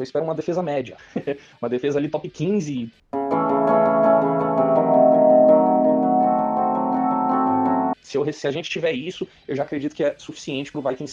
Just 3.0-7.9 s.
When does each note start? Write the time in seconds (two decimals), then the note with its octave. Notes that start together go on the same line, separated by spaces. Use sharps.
3.13 C#3
3.31 E3 A3 C#4
3.49 C#3
3.67 E3 A3 C#4
3.85 C#3
4.03 E3 A3 C#4
4.22 C#3
4.39 E3 A3 C#4
4.58 C3
4.76 D#3 F#3
4.94 C3
5.12 D#3 F#3
5.30 C3
5.48 D#3 F#3
5.66 C3
5.84 D#3 F#3
6.03 F#3
6.20 C4 F#4 A4
6.38 F#3
6.57 C4 F#4 A4
6.75 F#3
6.92 C4 F#4 A4
7.11 F#3
7.29 C4 F#4 A4
7.47 A2
7.65 F#3 C#4 F#4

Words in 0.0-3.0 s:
Eu espero uma defesa média. uma defesa ali top 15.